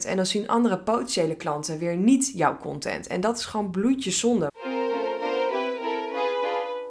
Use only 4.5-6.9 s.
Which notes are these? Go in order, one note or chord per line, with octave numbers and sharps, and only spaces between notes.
C4 F4 G#4 A#4 C5
A3 C#4 F4 A4
B3 D4 F4 A#4 C5
C4 E4 G4 B4
C4 E4 A4 A#4
C#4 F4 G#4 B4
D4 F4 G#4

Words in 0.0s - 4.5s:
En dan zien andere potentiële klanten weer niet jouw content. En dat is gewoon bloedje zonde.